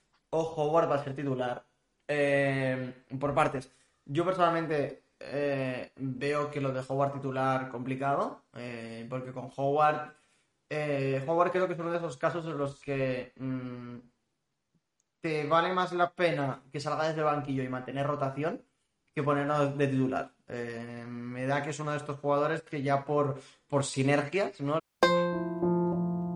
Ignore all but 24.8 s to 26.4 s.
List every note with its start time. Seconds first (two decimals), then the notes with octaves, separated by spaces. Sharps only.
25.03 F3 C5
25.33 E4
25.62 F3
25.92 F3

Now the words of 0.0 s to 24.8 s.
o Howard va a ser titular. Eh, por partes, yo personalmente eh, veo que lo de Howard titular complicado, eh, porque con Howard, Howard creo que es uno de esos casos en los que mm, te vale más la pena que salga desde banquillo y mantener rotación que ponerlo de titular. Eh, me da que es uno de estos jugadores que ya por, por sinergias ¿no?